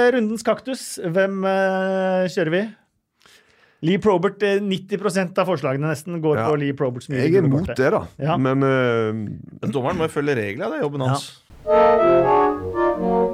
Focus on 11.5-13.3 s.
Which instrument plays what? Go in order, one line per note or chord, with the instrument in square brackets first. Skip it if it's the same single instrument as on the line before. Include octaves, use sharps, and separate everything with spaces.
[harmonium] A#3 A4 D#5
C3 F3 E5
D4 F#4 G#4 C#5
F#2
D#4 F4 D5
F#3 A#3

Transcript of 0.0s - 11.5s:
Rundens kaktus. Hvem kjører vi? Lee Probert, eh, 90% av forslagene nesten går Ja. på Lee Proberts nye Jeg er mot det, da. Ja. Men uh, Dommeren må jo følge reglene, det er jobben hans.